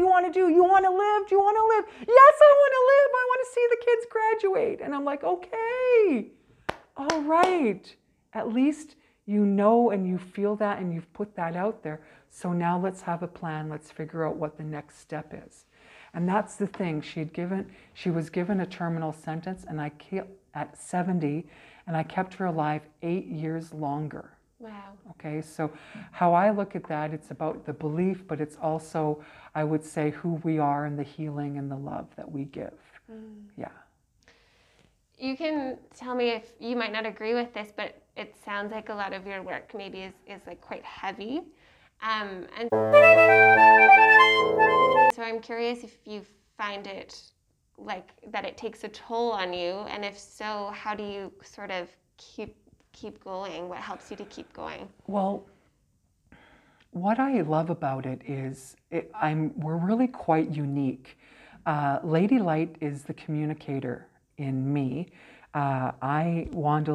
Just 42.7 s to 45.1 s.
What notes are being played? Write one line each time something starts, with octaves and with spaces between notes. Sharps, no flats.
A2
D5
E5
A2 E5
G5
A2 A5
G5
G5
A2 A5
A5
C6
E2
A5
C6
C4
C6
A5